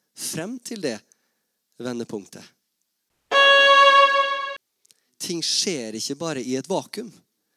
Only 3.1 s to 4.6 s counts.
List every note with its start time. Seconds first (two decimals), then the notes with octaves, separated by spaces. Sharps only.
3.32 C#5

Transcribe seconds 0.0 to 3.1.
frem til det vendepunktet.